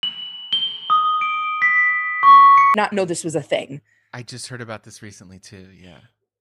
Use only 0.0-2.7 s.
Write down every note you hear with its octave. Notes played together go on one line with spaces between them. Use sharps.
F#7
G7
D#6
D7
B6
C#6
C#7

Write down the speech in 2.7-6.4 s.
not know this was a thing. I just heard about this recently too. Yeah.